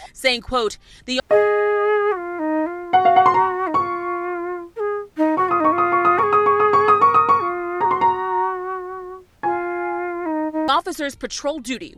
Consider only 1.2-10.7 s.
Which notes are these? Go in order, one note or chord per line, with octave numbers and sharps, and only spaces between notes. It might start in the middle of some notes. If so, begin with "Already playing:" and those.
G#4 D#5
F#4
F4
D#4
F4
F#4 F#5
F5
F#5
C6
A#5
D#4
F4 F#4 C#6
A#4
G#4
D#4
F#4 C#6
F4 D#6
D#4 C#6
F4
D#6
C#6
D#6
G#4 A#4 C#6
D#6
C#6
D#6
C#6
D#6
A#4 C#6
D#6
C#6
F4
F#4 G#4 A#5
C6
A#5
F4 G#5
D#4
D#4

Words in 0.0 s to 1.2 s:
saying, quote, the